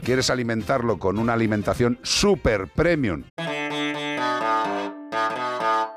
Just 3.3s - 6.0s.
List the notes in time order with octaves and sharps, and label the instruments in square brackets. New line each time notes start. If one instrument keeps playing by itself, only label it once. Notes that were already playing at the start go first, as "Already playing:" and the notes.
[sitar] E3
D3
D3
D3
B2
A2
G2
A2
A2
B2
A2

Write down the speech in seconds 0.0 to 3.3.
¿Quieres alimentarlo con una alimentación super premium?